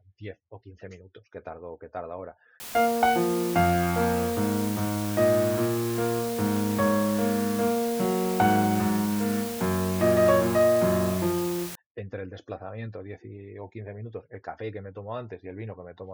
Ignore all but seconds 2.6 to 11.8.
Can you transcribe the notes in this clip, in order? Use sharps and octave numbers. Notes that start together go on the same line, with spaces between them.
A#3 F5
F#5
F3
F2 F5
A#3
G#2
G#2
A#2 D#5
A#2
A#3
G#2
G#2 C#5
A#3
A#3
F#3
G#2 F#5
G#2
A#3
F#2
A#2 D#5
D#5
C#5
A#2
D#5
F#2
F3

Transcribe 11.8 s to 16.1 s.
entre el desplazamiento, 10 o 15 minutos, el café que me tomo antes y el vino que me tomo